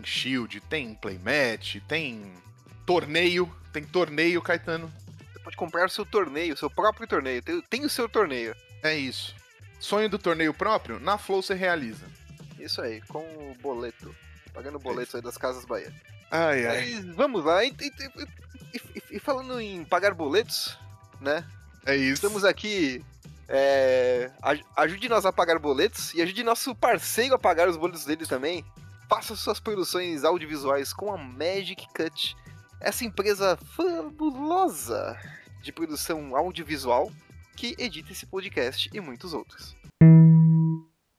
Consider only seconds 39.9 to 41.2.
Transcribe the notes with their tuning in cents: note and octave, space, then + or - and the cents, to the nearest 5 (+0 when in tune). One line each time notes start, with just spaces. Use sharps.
E3 -35